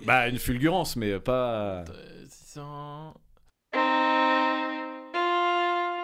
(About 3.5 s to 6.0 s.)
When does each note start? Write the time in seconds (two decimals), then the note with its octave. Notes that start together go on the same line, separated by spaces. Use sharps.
3.73 C4 D#4
5.14 F4